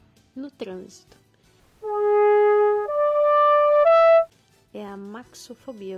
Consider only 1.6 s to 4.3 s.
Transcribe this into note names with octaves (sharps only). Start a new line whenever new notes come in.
G#4
D5
E5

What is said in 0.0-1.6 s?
no trânsito.